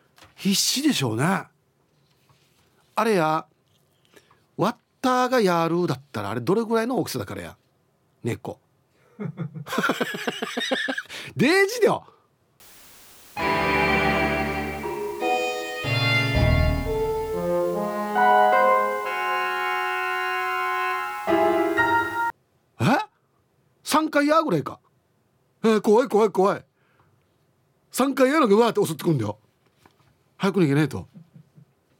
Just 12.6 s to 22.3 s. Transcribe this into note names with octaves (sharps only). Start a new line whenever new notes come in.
D2 E4 G4 G#5
F4 G#4 A#5
E4 B4 D#5 F#5
A#2 C#3 A3 F5
D#1 B3 D#5 E5 G#5
A4
F3
G#3
F#5 B5
C5
F#4 G#5 C6 C#6 E6 F6
E4 F4 G4 G#4 E5
A#5 F6 A#6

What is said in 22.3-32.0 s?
え？3回やぐらいか。えー、怖い怖い怖い。3回やのがうわって襲ってくんだよ。早く逃げないと。